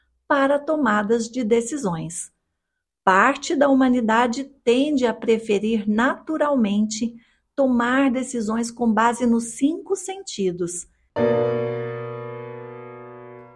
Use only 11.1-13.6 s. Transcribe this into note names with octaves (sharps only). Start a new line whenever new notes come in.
B2 A#3 D5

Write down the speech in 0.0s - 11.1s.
para tomadas de decisões. Parte da humanidade tende a preferir naturalmente tomar decisões com base nos cinco sentidos,